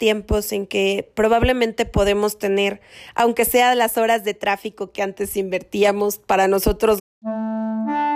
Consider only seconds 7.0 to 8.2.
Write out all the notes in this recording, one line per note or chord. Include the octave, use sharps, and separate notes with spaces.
A3
D4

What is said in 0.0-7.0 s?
tiempos en que probablemente podemos tener, aunque sea las horas de tráfico que antes invertíamos para nosotros